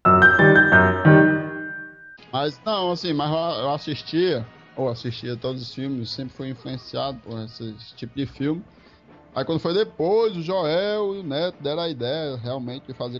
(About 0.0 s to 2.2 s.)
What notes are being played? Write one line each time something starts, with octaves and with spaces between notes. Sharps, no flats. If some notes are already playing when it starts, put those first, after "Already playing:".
F#2 E6
G6
D#3 G3 A6
G6
F#2 G6
D#3 G3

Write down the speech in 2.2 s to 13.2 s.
Mas não, assim, mas eu assistia, ou assistia todos os filmes, sempre fui influenciado por esse, tipo de filme. Aí quando foi depois, o Joel e o Neto deram a ideia realmente de fazer